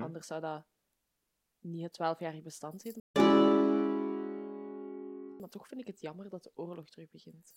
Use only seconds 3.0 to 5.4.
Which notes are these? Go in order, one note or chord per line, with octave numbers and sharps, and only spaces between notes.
G#3 C#4 E4 F#4 D5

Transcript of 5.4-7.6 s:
Maar toch vind ik het jammer dat de oorlog terug begint.